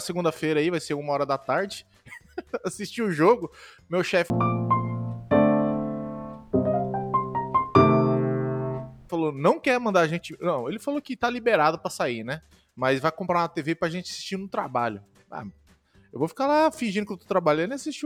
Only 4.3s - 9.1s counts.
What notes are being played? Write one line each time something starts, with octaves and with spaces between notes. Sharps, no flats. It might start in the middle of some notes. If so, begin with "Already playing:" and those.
Already playing: A#2 F3 A3 C4
D6
C6
D3 A3 C4 D5
C3 G3 C4 D#5
D#5
F5
G5
C6
A#5
C6
C3 D#3 A3 D6